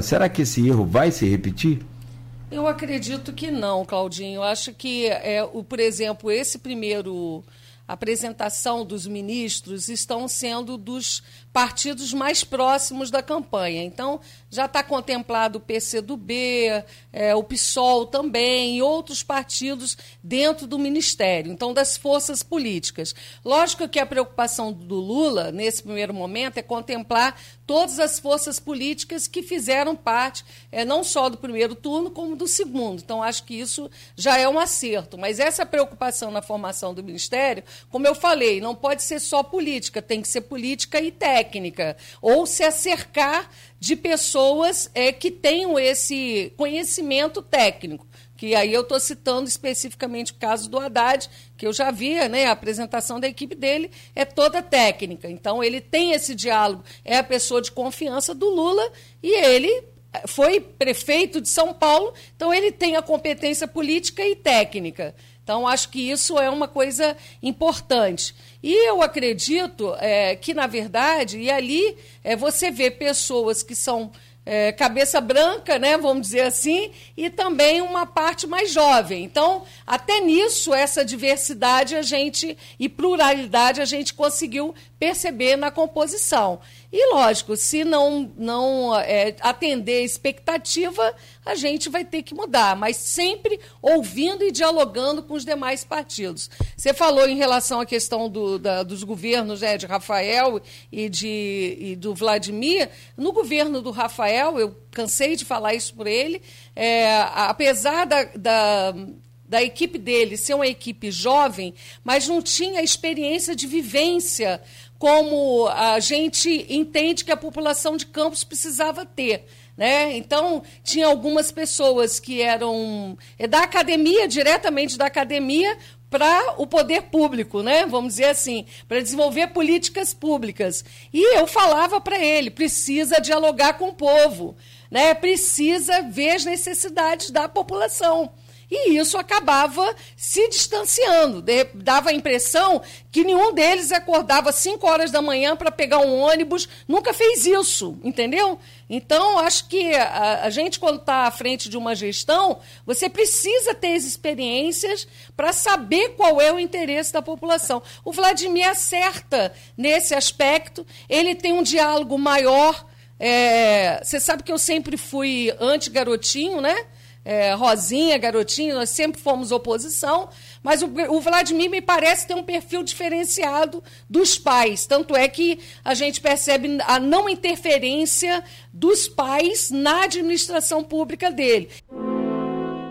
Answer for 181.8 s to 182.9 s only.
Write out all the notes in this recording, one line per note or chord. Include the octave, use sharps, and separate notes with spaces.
E3 A3 C4 F#4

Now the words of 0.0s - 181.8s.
Será que esse erro vai se repetir? Eu acredito que não, Claudinho. Eu acho que, é, o, por exemplo, esse primeiro apresentação dos ministros estão sendo dos partidos mais próximos da campanha. Então, já está contemplado o PCdoB, é, o PSOL também, e outros partidos dentro do Ministério, então das forças políticas. Lógico que a preocupação do Lula, nesse primeiro momento, é contemplar todas as forças políticas que fizeram parte, é, não só do primeiro turno, como do segundo. Então, acho que isso já é um acerto. Mas essa preocupação na formação do Ministério, como eu falei, não pode ser só política, tem que ser política e técnica. Ou se acercar de pessoas é, que tenham esse conhecimento técnico. Que aí eu estou citando especificamente o caso do Haddad, que eu já via, né, a apresentação da equipe dele é toda técnica. Então ele tem esse diálogo, é a pessoa de confiança do Lula e ele foi prefeito de São Paulo, então ele tem a competência política e técnica. Então, acho que isso é uma coisa importante. E eu acredito é, que, na verdade, e ali é, você vê pessoas que são é, cabeça branca, né, vamos dizer assim, e também uma parte mais jovem. Então, até nisso, essa diversidade a gente e pluralidade a gente conseguiu perceber na composição. E, lógico, se não, não é, atender a expectativa, a gente vai ter que mudar, mas sempre ouvindo e dialogando com os demais partidos. Você falou em relação à questão do, da, dos governos né, de Rafael e, de, e do Vladimir. No governo do Rafael, eu cansei de falar isso por ele, é, apesar da, da da equipe dele ser uma equipe jovem, mas não tinha experiência de vivência como a gente entende que a população de Campos precisava ter. Né? Então, tinha algumas pessoas que eram é da academia, diretamente da academia, para o poder público, né? vamos dizer assim, para desenvolver políticas públicas. E eu falava para ele: precisa dialogar com o povo, né? precisa ver as necessidades da população. E isso acabava se distanciando. Dava a impressão que nenhum deles acordava às 5 horas da manhã para pegar um ônibus, nunca fez isso, entendeu? Então, acho que a, a gente, quando está à frente de uma gestão, você precisa ter as experiências para saber qual é o interesse da população. O Vladimir acerta nesse aspecto, ele tem um diálogo maior. É, você sabe que eu sempre fui anti-garotinho, né? É, Rosinha, Garotinho, nós sempre fomos oposição, mas o, o, Vladimir me parece ter um perfil diferenciado dos pais. Tanto é que a gente percebe a não interferência dos pais na administração pública dele.